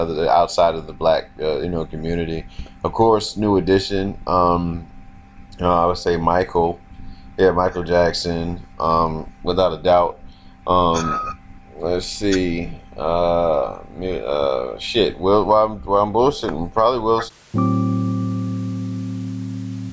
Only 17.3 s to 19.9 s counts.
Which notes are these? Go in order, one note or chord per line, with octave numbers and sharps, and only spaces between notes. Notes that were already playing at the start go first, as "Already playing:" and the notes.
A2 F#3 C4 D6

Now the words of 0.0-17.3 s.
Other than outside of the black uh, you know community, of course, New Edition. Um, uh, I would say Michael, yeah, Michael Jackson, um, without a doubt. Um, let's see, uh, uh, shit. Will while I'm, while I'm bullshitting, probably Will.